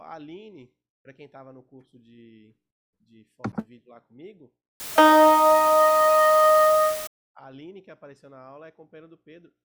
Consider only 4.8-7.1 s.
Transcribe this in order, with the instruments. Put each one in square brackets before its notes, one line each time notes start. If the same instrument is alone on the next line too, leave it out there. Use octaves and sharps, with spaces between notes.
[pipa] D#4 [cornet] D#5